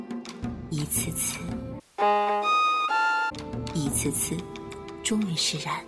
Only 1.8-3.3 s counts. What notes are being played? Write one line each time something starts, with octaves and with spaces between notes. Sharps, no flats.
G#3
D#6
A5 F6